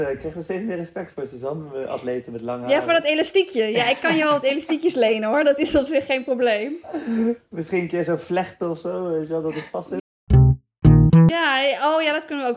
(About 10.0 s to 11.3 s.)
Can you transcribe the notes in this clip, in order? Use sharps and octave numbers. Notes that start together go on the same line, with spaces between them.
C#2 C3
A#1 A#2 D#3
E3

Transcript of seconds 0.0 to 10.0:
Ik krijg er steeds meer respect voor Suzanne, atleten met lange haar. Ja, voor dat elastiekje. Ja, ik kan je wel wat elastiekjes lenen hoor. Dat is op zich geen probleem. Misschien een keer zo vlechten of zo, weet je wel, dat het vast zit.